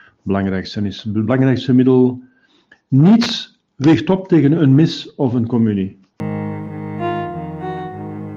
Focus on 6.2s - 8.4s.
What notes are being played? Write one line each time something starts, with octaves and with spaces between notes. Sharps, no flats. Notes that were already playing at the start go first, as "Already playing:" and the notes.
Already playing: G#2 D#3
G#2 D#3
F4
F2 D#3
F#4
G#2 D#3